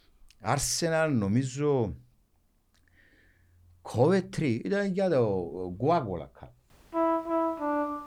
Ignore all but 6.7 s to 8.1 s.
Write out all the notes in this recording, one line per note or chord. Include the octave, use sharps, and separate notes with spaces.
E4
E4
D4